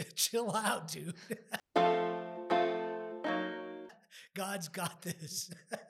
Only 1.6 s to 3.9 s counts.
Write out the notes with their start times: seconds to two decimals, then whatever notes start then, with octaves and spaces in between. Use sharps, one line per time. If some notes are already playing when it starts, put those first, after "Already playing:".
1.76 F3 A3 C4 F4 A4
2.50 F3 A3 C4 F4 A4
3.24 F#3 A#3 D#4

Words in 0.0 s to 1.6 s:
it's chill out, dude.